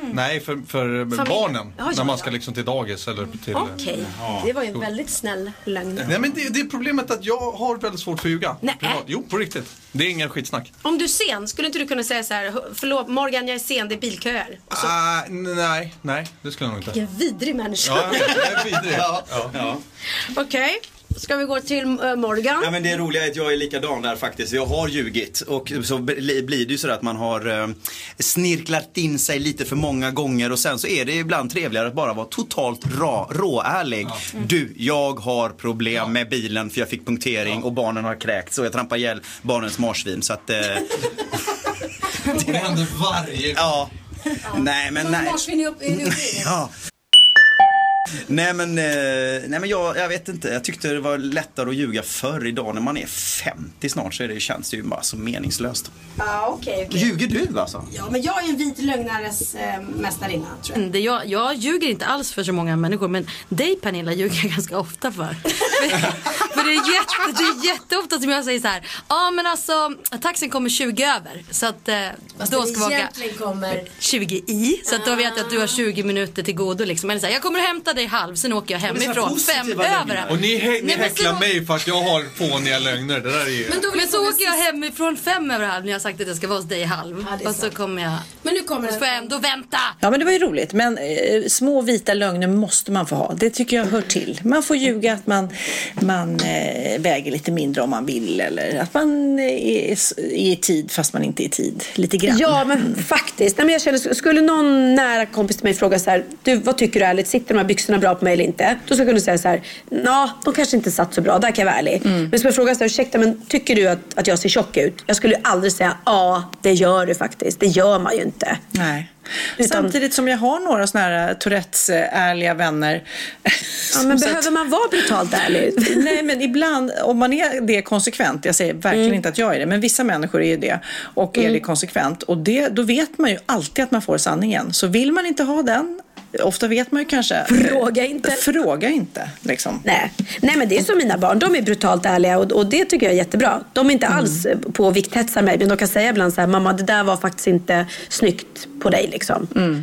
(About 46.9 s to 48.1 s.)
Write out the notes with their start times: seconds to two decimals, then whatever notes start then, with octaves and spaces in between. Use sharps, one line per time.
47.13 F#7
47.36 A6
47.60 G5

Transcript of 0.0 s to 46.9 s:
Nej, för, för barnen. Ja, ja, när man ska liksom till dagis eller till... Okej, Ja. det var ju en väldigt snäll lögn. Nej men det, det är problemet att jag har väldigt svårt för att ljuga. Nej. Jo, på riktigt. Det är ingen skitsnack. Om du är sen, skulle inte du kunna säga så här, förlåt Morgan jag är sen, det är bilköer. Ah, nej, nej, det skulle jag nog inte. Vilken vidrig människa. Ja, jag är vidrig. Ja. Ja. Okej, ska vi gå till eh, Morgan? Ja, men det roliga är att jag är likadan där faktiskt. Jag har ljugit och så bli- blir det ju så att man har eh, snirklat in sig lite för många gånger och sen så är det ibland trevligare att bara vara totalt råärlig. Du, jag har problem med bilen för jag fick punktering och barnen har kräkt så jag trampar ihjäl barnens marsvin så att... Eh, Det händer varje ja. Nej men nej. Ja,